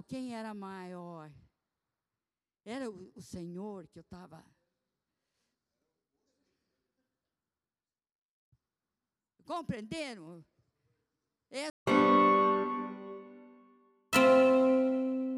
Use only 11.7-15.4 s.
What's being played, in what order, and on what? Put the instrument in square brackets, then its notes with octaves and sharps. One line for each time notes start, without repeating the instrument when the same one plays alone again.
[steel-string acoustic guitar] G3 D4 [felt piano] B3 C5 [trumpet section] C#6
[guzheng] C4 F4 E5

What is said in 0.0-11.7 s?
quem era maior? Era o, o Senhor que eu estava. Compreenderam? É